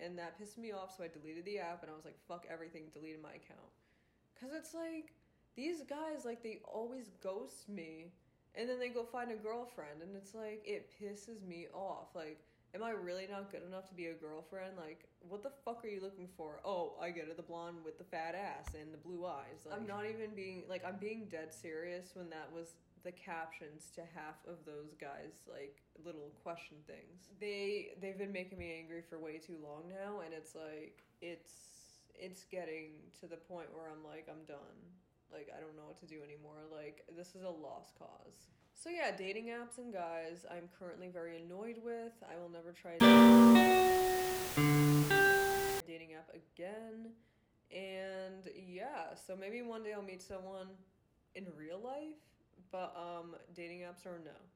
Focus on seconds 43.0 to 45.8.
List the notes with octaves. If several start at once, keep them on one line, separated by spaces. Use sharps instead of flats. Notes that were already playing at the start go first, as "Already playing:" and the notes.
A#3 G4 B4 D5
F#4
D3
G4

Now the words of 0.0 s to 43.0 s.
And that pissed me off, so I deleted the app, and I was like, fuck everything, deleted my account. Because it's like, these guys, like, they always ghost me, and then they go find a girlfriend, and it's like, it pisses me off. Like, am I really not good enough to be a girlfriend? Like, what the fuck are you looking for? Oh, I get it, the blonde with the fat ass and the blue eyes. Like, I'm not even being, like, I'm being dead serious when that was the captions to half of those guys like little question things they they've been making me angry for way too long now and it's like it's it's getting to the point where i'm like i'm done like i don't know what to do anymore like this is a lost cause so yeah dating apps and guys i'm currently very annoyed with i will never try a